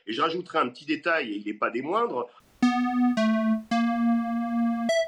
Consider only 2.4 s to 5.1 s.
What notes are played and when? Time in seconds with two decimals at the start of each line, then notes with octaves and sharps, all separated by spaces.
2.62 B3
3.17 A3
3.71 A#3
4.89 E5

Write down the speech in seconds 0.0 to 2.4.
et je rajouterai un petit détail et il n'est pas des moindres